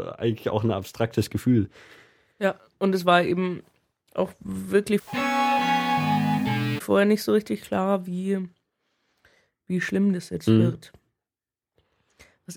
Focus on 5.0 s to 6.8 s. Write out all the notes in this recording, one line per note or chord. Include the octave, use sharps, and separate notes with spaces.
B3 C#4 C#5 G#5 E6
F3 C#4 C#5
G#2 D#3
B2 D3 A4